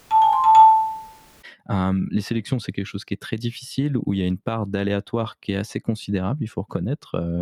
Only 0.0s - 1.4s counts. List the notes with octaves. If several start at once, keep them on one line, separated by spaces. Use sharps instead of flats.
A5
G#5
C6
A5
A5